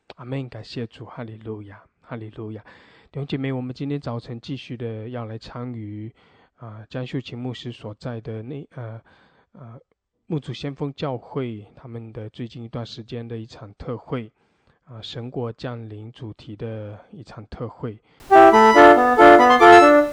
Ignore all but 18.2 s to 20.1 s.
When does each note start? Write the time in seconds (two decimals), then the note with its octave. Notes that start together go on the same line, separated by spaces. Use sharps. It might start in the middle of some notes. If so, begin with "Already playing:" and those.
18.31 E4 G4
18.53 A3 B5
18.75 D4 F4 A4
18.96 B3
19.17 D4 F4 A4
19.38 B3 B5
19.49 C6
19.60 F4 A4 D6
19.72 E6
19.82 D4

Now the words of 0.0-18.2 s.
阿门！感谢主，哈利路亚，哈利路亚。弟兄姐妹，我们今天早晨继续的要来参与啊江秀琴牧师所在的那呃呃牧主先锋教会他们的最近一段时间的一场特会啊神国降临主题的一场特会。